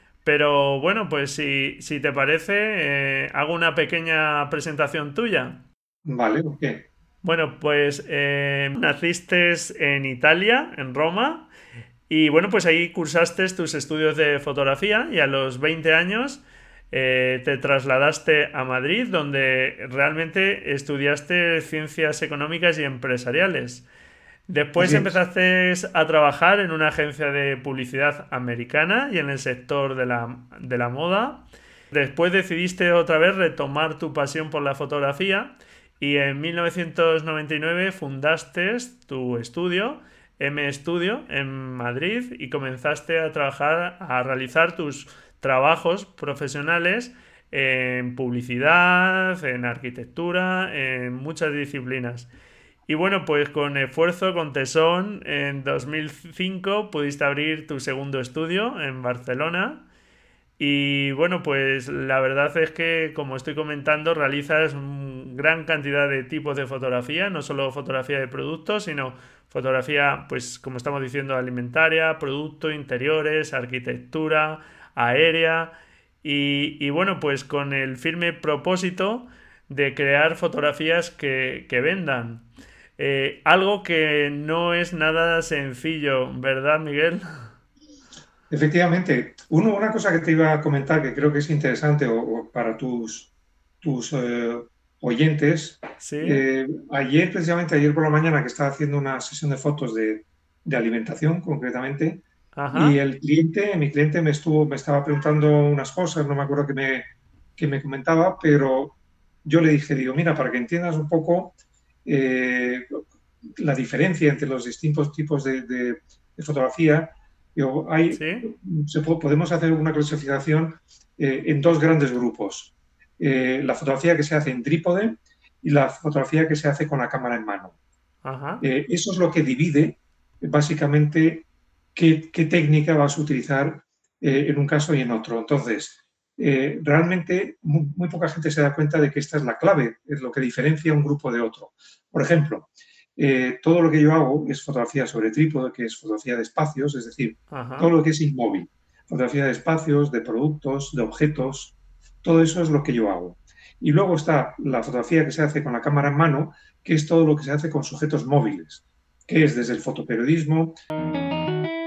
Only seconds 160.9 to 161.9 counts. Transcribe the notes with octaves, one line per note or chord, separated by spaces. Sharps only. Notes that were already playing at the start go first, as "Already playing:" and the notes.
Already playing: D#3 D#4
E2
E2 C#4
E2 D#4
D#3 F#4
E4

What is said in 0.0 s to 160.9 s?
Pero bueno, pues si, te parece, eh, hago una pequeña presentación tuya. Vale, ¿por qué? Bueno, pues eh, naciste en Italia, en Roma, y bueno, pues ahí cursaste tus estudios de fotografía y a los 20 años eh, te trasladaste a Madrid, donde realmente estudiaste ciencias económicas y empresariales. Después empezaste a trabajar en una agencia de publicidad americana y en el sector de la, de la moda. Después decidiste otra vez retomar tu pasión por la fotografía y en 1999 fundaste tu estudio, M Studio, en Madrid y comenzaste a trabajar, a realizar tus trabajos profesionales en publicidad, en arquitectura, en muchas disciplinas. Y bueno, pues con esfuerzo, con tesón, en 2005 pudiste abrir tu segundo estudio en Barcelona. Y bueno, pues la verdad es que, como estoy comentando, realizas gran cantidad de tipos de fotografía, no solo fotografía de productos, sino fotografía, pues como estamos diciendo, alimentaria, producto, interiores, arquitectura, aérea. Y, y bueno, pues con el firme propósito de crear fotografías que, que vendan. Eh, algo que no es nada sencillo, ¿verdad, Miguel? Efectivamente. Uno, una cosa que te iba a comentar que creo que es interesante o, para tus, tus eh, oyentes. Eh, ayer, precisamente ayer por la mañana, que estaba haciendo una sesión de fotos de, de alimentación, concretamente, y el cliente, mi cliente me estuvo, me estaba preguntando unas cosas, no me acuerdo que me, que me comentaba, pero yo le dije, digo, mira, para que entiendas un poco eh, la diferencia entre los distintos tipos de, fotografía. hay, podemos hacer una clasificación eh, en dos grandes grupos. Eh, la fotografía que se hace en trípode y la fotografía que se hace con la cámara en mano. eso es lo que divide básicamente qué, qué técnica vas a utilizar en un caso y en otro. Entonces, eh, realmente muy, poca gente se da cuenta de que esta es la clave, es lo que diferencia un grupo de otro. Por ejemplo, eh, todo lo que yo hago es fotografía sobre trípode, que es fotografía de espacios, es decir, todo lo que es inmóvil. Fotografía de espacios, de productos, de objetos, todo eso es lo que yo hago. Y luego está la fotografía que se hace con la cámara en mano, que es todo lo que se hace con sujetos móviles, que es desde el fotoperiodismo,